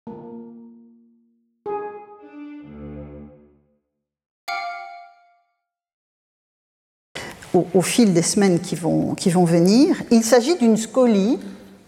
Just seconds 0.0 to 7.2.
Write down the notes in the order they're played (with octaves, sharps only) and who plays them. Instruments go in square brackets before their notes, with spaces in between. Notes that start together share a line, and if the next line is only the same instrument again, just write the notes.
[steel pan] A#3
G#4
[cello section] D4
D2
[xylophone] F5 G5 D6 F6 C#7